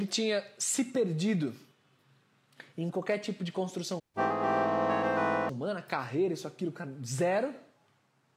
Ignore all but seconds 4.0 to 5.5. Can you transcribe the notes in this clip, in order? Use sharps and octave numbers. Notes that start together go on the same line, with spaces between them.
G#2 E3 A3 C4 G4
G#4
G4
C#5
C5
B4